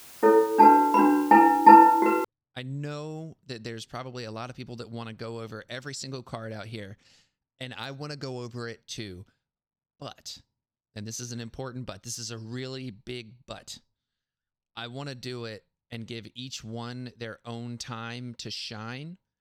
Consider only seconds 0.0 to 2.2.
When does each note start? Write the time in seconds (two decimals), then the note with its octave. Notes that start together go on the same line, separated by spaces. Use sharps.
0.23 E4 A4 C#5
0.58 D4 F#4 B4 A5
0.94 D4 F#4 B4 B5
1.31 E4 B4 G#5
1.66 E4 B4 A5
2.02 F#4 B4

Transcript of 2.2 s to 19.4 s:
I know that there's probably a lot of people that want to go over every single card out here, and I want to go over it too. But, and this is an important but. This is a really big but. I want to do it and give each one their own time to shine.